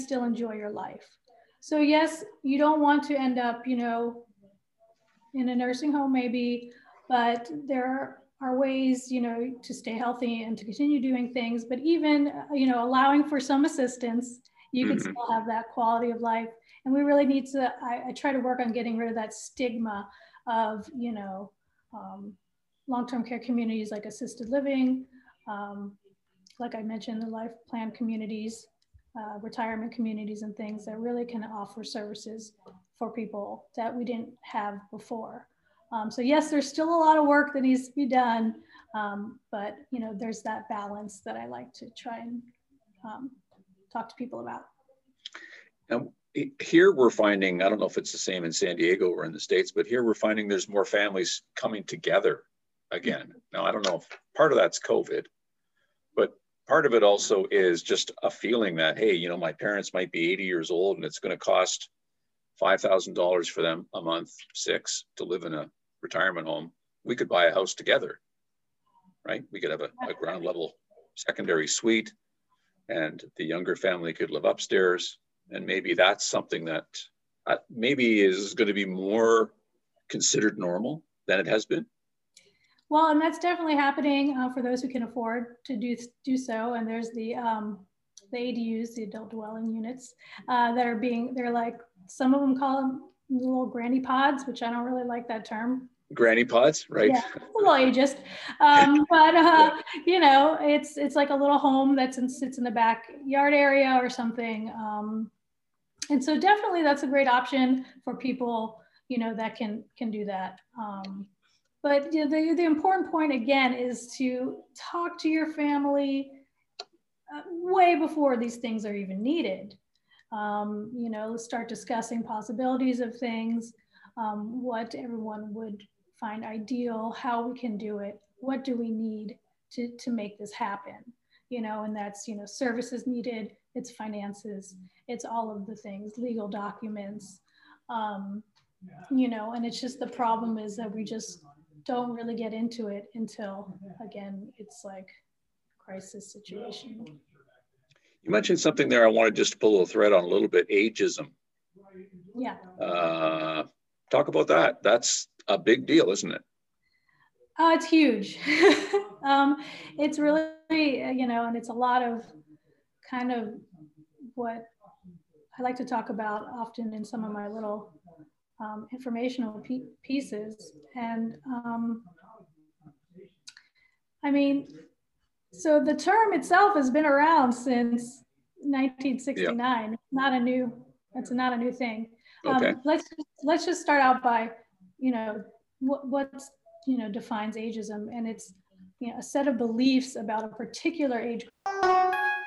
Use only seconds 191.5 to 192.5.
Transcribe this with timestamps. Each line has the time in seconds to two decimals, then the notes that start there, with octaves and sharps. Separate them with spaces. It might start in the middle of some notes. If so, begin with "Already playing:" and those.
191.66 G4
191.83 F#4
192.13 G#5